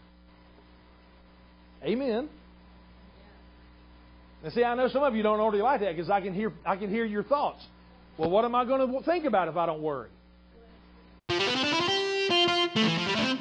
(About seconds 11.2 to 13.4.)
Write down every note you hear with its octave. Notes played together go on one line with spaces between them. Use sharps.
F3
G3
B3
C4
D4
E4
F4
G4
F4
F4
A3
F3
E3
F3
G3
A3
D4
C4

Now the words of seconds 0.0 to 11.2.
Amen. And see, I know some of you don't already like that because I can hear I can hear your thoughts. Well, what am I going to think about if I don't worry?